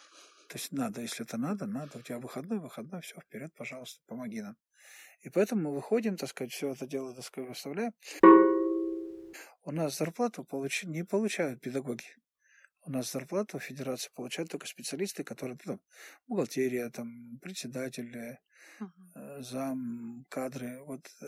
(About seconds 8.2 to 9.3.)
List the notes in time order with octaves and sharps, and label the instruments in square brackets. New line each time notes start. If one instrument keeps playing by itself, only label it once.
[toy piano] E4 F4 G4 G#4 C5